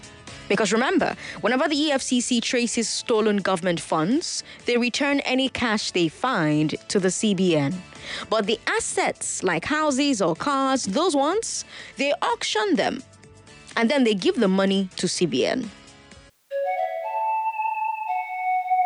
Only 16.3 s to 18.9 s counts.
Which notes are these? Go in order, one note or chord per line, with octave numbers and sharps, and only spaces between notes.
C#5
F#5
E5
A5
F#5